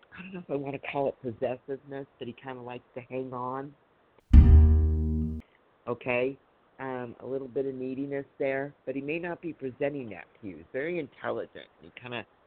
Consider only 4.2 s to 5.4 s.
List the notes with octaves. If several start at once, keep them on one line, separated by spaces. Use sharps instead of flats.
D#2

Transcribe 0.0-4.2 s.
I don't know if I want to call it possessiveness, but he kind of likes to hang on.